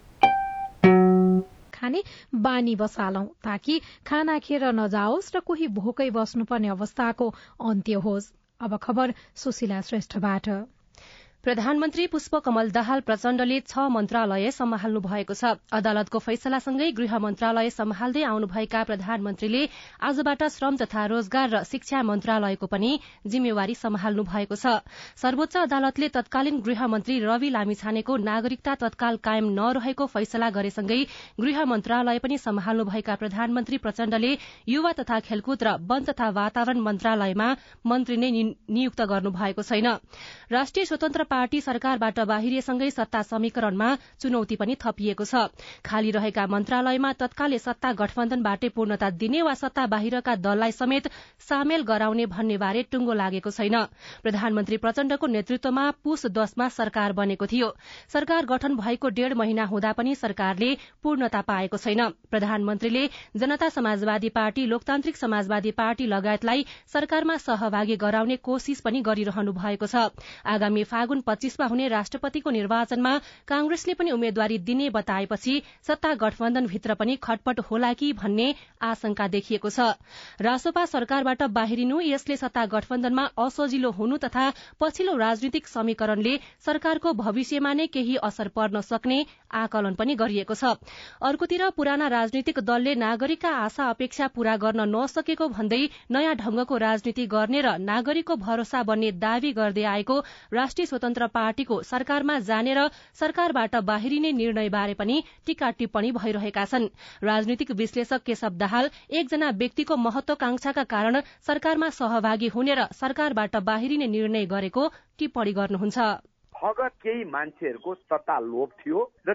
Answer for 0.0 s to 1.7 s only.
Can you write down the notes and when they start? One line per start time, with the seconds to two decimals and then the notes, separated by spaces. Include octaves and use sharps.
0.23 G5
0.84 F#3